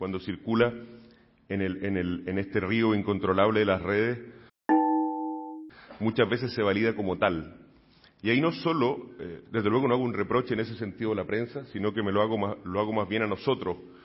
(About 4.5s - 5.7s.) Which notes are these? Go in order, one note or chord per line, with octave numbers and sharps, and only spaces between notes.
D#4 B4 G5 A5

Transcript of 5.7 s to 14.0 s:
muchas veces se valida como tal, y ahí no solo, eh, desde luego no hago un reproche en ese sentido a la prensa, sino que me lo hago, más, lo hago más bien a nosotros,